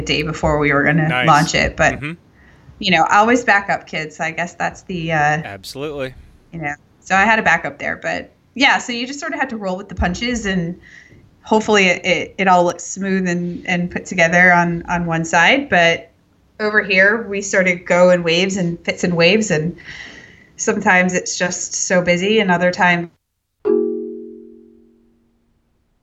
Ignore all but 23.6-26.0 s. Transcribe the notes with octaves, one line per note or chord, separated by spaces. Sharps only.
A#3 E4 F#4 G#4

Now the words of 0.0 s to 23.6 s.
a day before we were going to launch it. But Mhm. you know, always back up, kids. I guess that's the uh, Absolutely. you know. So I had a backup there, but yeah. So you just sort of had to roll with the punches, and hopefully it, it, it all looks smooth and, and put together on on one side. But over here, we sort of go in waves and fits and waves, and sometimes it's just so busy, and other times